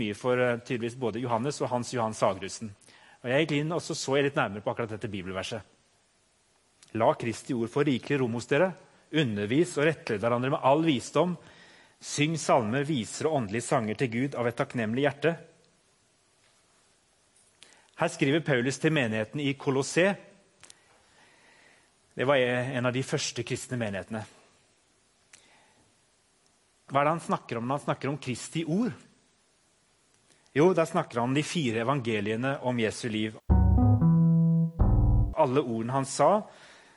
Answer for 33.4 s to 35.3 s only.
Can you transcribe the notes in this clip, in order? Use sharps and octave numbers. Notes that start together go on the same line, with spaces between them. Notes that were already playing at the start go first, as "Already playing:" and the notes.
C#2 G2 F#3
G#2 B3
E3
D#1 A#1 G2